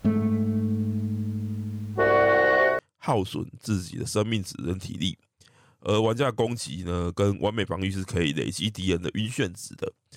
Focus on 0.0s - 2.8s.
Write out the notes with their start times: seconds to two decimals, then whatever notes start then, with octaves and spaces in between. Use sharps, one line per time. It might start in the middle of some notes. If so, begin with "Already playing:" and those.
0.04 G#2 A3
1.98 C2 F#4